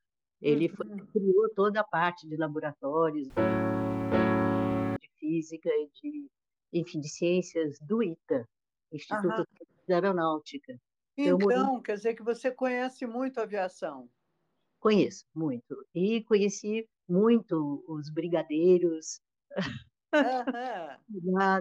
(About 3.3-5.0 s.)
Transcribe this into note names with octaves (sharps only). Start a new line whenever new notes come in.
A2 F#3 C#4 E4
A2 F#3 C#4 E4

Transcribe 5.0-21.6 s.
de física e de, enfim, de ciências do ITA, Instituto uhum. de Aeronáutica. Então, quer dizer que você conhece muito aviação? Conheço muito. E conheci muito os brigadeiros na,